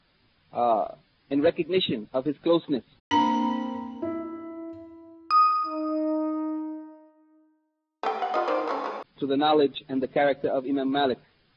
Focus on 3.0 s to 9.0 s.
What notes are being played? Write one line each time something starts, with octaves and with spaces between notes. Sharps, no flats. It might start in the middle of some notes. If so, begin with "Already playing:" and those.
A#3 C4 D4 A#5 B5
E4
D#6
D#4
A3 G4 G5
F#5
G3 F4 D#5
D#3 C5 D5
F#3 A3 C#4
G#3 A3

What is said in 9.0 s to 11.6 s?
to the knowledge and the character of Imam Malik,